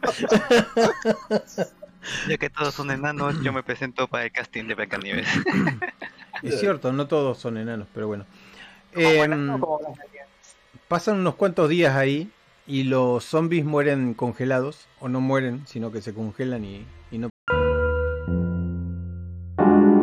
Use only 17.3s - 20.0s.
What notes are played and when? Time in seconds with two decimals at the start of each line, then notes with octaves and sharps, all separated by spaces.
17.48 D#2 B4 F6
18.28 F2
19.59 G3 G#3 D4 F4 F#4